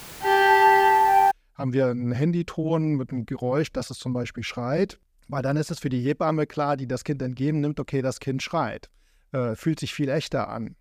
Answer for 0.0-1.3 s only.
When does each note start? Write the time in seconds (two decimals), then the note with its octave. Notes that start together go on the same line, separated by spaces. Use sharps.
0.23 G4 A5
1.06 G5